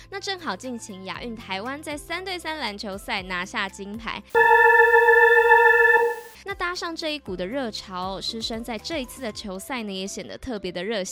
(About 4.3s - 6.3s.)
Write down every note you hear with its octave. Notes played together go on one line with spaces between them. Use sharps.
A#4 A5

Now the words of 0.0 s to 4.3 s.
那正好尽情亚运台湾在三对三篮球赛拿下金牌。